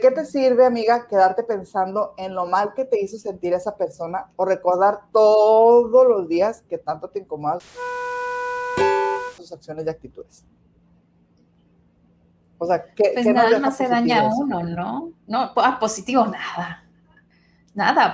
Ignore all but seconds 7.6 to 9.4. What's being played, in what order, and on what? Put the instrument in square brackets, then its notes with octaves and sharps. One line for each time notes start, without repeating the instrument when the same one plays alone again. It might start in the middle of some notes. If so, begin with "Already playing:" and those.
[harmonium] B4
[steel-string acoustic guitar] G4 C#5 A5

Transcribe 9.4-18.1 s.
sus acciones y actitudes? O sea, ¿qué, pues nada más se daña a uno, ¿no? No, ah, positivo nada. Nada,